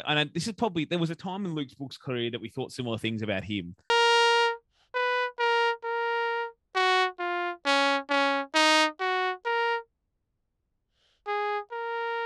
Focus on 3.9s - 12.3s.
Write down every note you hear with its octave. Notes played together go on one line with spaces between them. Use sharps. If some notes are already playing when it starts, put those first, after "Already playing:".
Already playing: A#4
B4
A#4
A#4
F#4
F4
C#4
C#4
D#4
F#4
A#4
G#4
A#4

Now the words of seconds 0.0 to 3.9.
And this is probably there was a time in Luke's Book's career that we thought similar things about him.